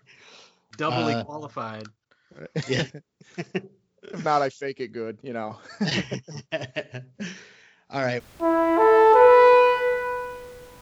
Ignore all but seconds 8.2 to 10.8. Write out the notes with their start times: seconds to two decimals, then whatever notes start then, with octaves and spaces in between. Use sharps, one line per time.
8.42 E4
8.78 A4
9.14 B4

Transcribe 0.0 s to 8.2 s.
Doubly Uh, qualified. Yeah. if not, I fake it good. You know. All right.